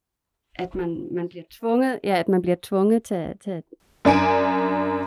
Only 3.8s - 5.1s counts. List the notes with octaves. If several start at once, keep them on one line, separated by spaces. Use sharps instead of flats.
F#2 D4 G#5 D7